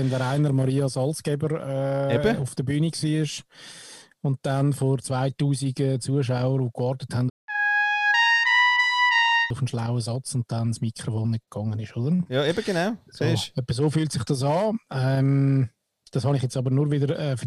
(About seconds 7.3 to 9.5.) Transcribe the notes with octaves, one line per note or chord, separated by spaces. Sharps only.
G#5
A#5
B5
B5
A#5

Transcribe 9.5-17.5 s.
auf einen schlauen Satz und dann das Mikrofon nicht gegangen ist, oder? Ja, eben genau. So. Etwa so fühlt sich das an. Ähm, das habe ich jetzt aber nur wieder äh, für